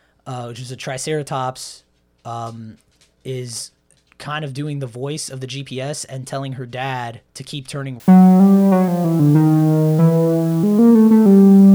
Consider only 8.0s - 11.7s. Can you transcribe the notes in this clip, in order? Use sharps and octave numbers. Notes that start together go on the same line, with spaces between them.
F#3
G3
F#3
F3
E3
D3
D#3
E3
G#3
A#3
A3
A3
G3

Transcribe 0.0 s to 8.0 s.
uh, which is a Triceratops, um, is kind of doing the voice of the GPS and telling her dad to keep turning